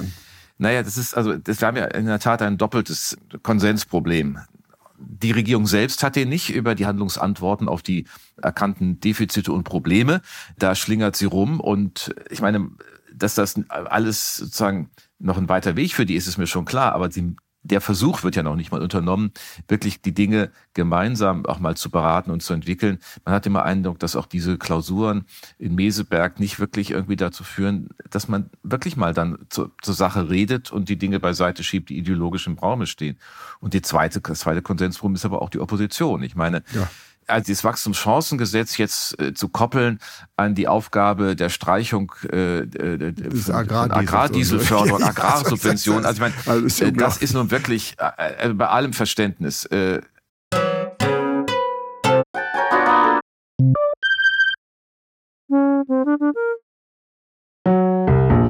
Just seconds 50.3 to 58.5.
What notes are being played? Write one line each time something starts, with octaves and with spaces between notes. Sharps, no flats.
E3 F#3
C#3 B3
B4
C3 F4 A4
F#5 G5 A5
A#4 C#5 G5 G#5
B3 D4 F4 F#4
A#3 B3
A4
C3
D5
G6
C#4
C4
D4
D4
A#4
F#3
C2
A#1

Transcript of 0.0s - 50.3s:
Ja. Naja, das ist also, das, wir haben ja in der Tat ein doppeltes Konsensproblem. Die Regierung selbst hat den nicht über die Handlungsantworten auf die erkannten Defizite und Probleme. Da schlingert sie rum und ich meine, dass das alles sozusagen noch ein weiter Weg für die ist, ist mir schon klar, aber sie der Versuch wird ja noch nicht mal unternommen, wirklich die Dinge gemeinsam auch mal zu beraten und zu entwickeln. Man hat immer Eindruck, dass auch diese Klausuren in Meseberg nicht wirklich irgendwie dazu führen, dass man wirklich mal dann zur, zur Sache redet und die Dinge beiseite schiebt, die ideologisch im Raume stehen. Und die zweite, das zweite Konsensproblem ist aber auch die Opposition. Ich meine, ja also dieses Wachstumschancengesetz jetzt äh, zu koppeln an die Aufgabe der Streichung äh, äh des Agrardieselförderung, Agrarsubventionen. Also ich meine, also das ist nun wirklich äh, äh, bei allem Verständnis äh,